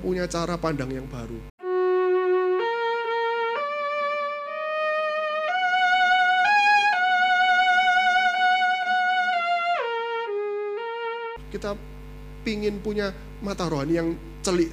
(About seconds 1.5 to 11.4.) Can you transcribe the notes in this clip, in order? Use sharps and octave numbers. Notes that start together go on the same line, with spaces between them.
F#4
A#4
A#4
D5
D#5
F#5
G#5
F#5
F#5
F#5
F5
A#4
G#4
A#4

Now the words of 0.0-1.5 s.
punya cara pandang yang baru.